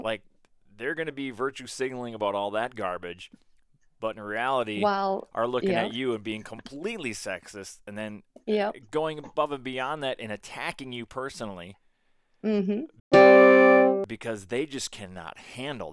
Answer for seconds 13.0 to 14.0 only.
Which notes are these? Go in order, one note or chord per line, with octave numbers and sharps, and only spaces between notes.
G3 C4 D5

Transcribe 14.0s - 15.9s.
because they just cannot handle.